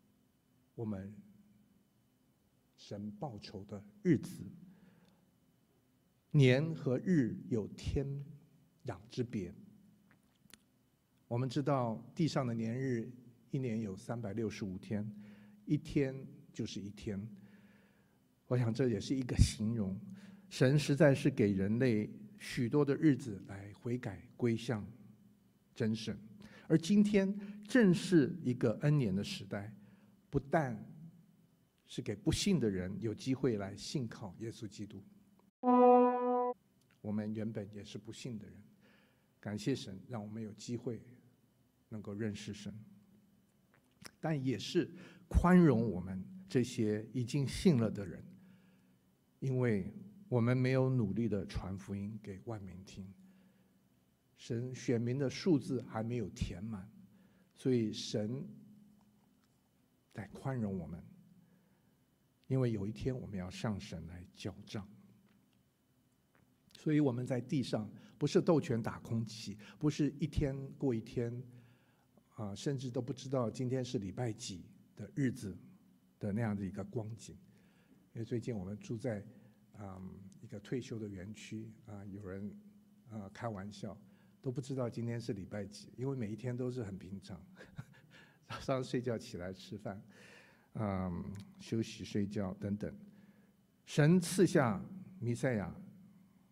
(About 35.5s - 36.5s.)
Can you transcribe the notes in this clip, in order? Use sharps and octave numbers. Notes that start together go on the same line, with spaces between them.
B3